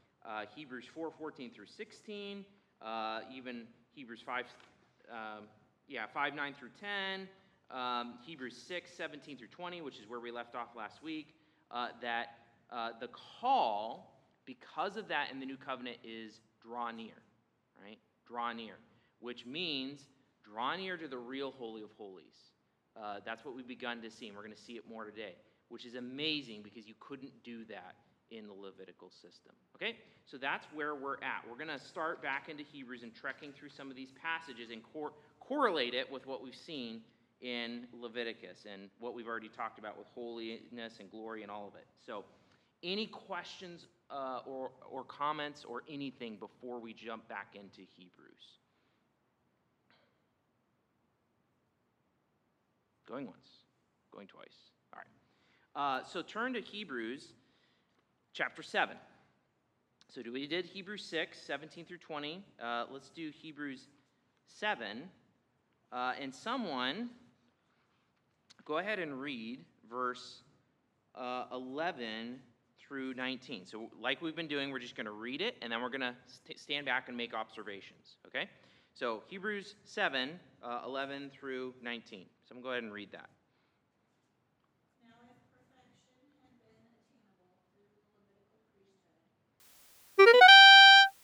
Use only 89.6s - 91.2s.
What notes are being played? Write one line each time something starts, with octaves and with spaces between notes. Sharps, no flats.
G4
A#4
B4
F#5
G5